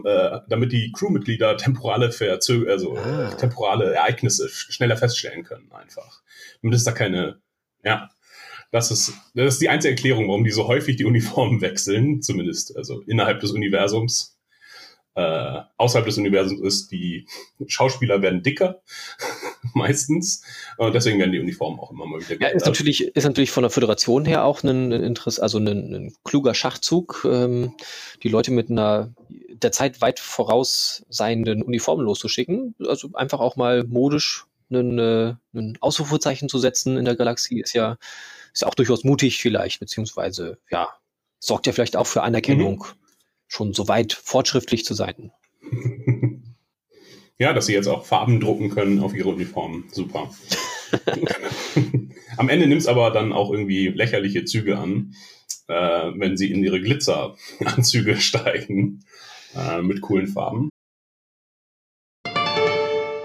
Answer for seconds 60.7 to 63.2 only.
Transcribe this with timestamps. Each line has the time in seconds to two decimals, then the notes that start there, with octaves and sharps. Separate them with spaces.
62.25 F5
62.36 D5
62.46 A5
62.56 A4
62.67 A4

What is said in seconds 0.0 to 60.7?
äh, damit die Crewmitglieder temporale Verzö also ah. temporale Ereignisse schneller feststellen können, einfach. Damit es da keine, ja, das ist, das ist die einzige Erklärung, warum die so häufig die Uniformen wechseln, zumindest also innerhalb des Universums. Äh, außerhalb des Universums ist, die Schauspieler werden dicker, meistens. Und deswegen werden die Uniformen auch immer mal wieder Ja, ist natürlich, ist natürlich von der Föderation her auch ein, ein Interesse, also ein, ein, kluger Schachzug, ähm, die Leute mit einer der Zeit weit vorausseienden Uniform loszuschicken. Also einfach auch mal modisch ein, äh, ein Ausrufezeichen zu setzen in der Galaxie ist ja, ist ja auch durchaus mutig vielleicht, beziehungsweise ja, sorgt ja vielleicht auch für Anerkennung. Mhm schon so weit fortschrittlich zu sein. Ja, dass sie jetzt auch Farben drucken können auf ihre Uniformen. Super. Am Ende nimmt es aber dann auch irgendwie lächerliche Züge an, äh, wenn sie in ihre Glitzeranzüge steigen äh, mit coolen Farben.